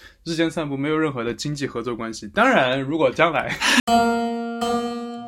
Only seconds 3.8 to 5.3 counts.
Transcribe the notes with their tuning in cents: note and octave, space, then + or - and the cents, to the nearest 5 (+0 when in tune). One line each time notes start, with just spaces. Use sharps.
A#3 +0
A#3 +30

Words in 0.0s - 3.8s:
日间散步没有任何的经济合作关系。当然，如果将来